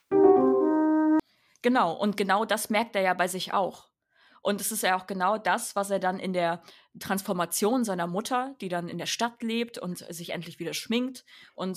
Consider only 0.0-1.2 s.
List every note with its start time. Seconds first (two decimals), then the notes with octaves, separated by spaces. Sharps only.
0.11 D#4 G4
0.24 F#4
0.35 C4 G4
0.59 D#4